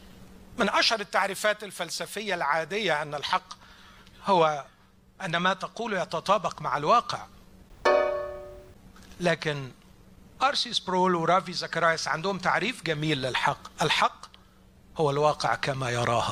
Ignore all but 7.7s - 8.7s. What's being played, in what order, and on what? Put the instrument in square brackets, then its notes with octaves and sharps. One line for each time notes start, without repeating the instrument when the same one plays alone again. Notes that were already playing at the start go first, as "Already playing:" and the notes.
[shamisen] F#4 D5 D#5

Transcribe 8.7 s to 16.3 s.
لكن ارسي سبرول ورافي زكرايس عندهم تعريف جميل للحق. الحق هو الواقع كما يراه